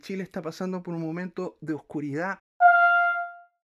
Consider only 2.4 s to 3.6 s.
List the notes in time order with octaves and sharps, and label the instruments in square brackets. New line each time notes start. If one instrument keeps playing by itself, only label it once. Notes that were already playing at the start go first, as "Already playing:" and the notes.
[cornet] F5